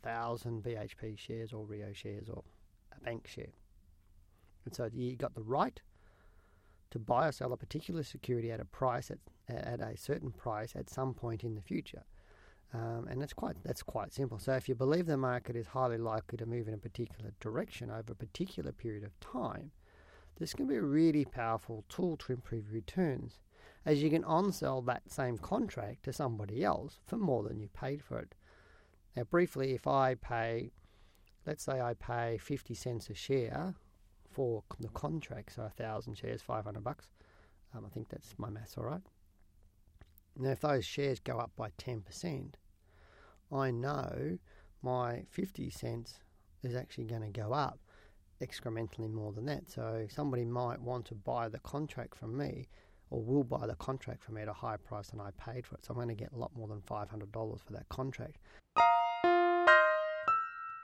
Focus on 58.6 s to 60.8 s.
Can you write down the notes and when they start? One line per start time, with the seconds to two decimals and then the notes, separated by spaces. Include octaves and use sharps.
58.77 F5 A#5 D#6
59.24 F4
59.67 D#5 C6 F6 G6 A#6
60.28 E6